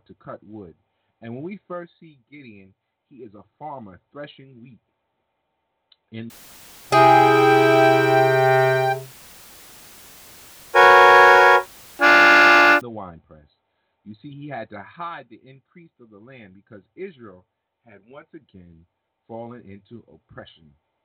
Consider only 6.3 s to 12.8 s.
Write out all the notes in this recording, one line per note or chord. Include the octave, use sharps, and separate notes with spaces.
C3 E4 G#4 G5
F#4 A#4 B4 C#5 G#5
D4 F4 G#5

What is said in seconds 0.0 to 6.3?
to cut wood. And when we first see Gideon, he is a farmer threshing wheat in